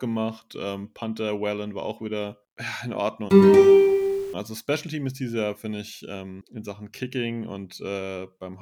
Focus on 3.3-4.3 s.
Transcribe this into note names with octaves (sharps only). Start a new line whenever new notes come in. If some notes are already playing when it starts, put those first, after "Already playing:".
G3
D#4
G4